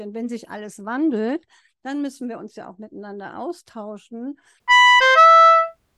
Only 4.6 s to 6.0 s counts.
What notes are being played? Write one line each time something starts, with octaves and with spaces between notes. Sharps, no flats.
B5
C5
E5